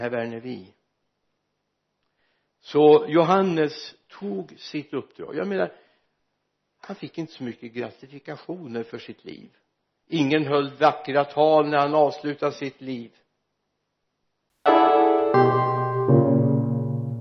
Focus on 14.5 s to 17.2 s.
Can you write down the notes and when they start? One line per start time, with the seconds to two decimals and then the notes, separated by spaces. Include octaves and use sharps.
14.66 E4 G#4 A4 D5 E5 F#5
15.34 B2 G4 C6
16.08 A#2 C#3